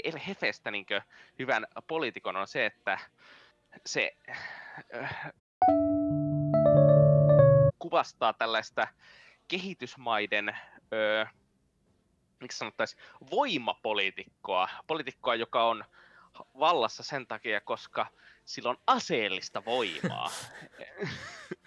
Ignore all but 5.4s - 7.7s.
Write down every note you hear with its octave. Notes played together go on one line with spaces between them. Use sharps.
F#5
D4 E5
D4
D3
D3
A3 E5
D5
D3 C#5
D5
D3
D3
D5
B2 C#5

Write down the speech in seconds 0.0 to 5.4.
El Hefestä niin hyvän poliitikon on se, että se äh,